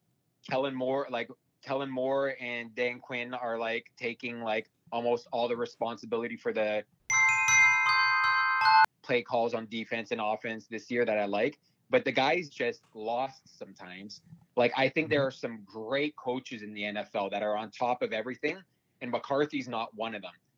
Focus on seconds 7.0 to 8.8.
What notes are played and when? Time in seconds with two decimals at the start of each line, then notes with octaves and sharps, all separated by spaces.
7.10 A5 C6 E6 G6 C7
7.29 D#7
7.48 B5 E6 G6 C7
7.86 C6 D#6 G6
8.24 C6 E6 G6
8.61 A5 C6 F#6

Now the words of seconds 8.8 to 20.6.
play calls on defense and offense this year that I like. But the guys just lost sometimes. Like I think there mm-hmm. are some great coaches in the NFL that are on top of everything, and McCarthy's not one of them.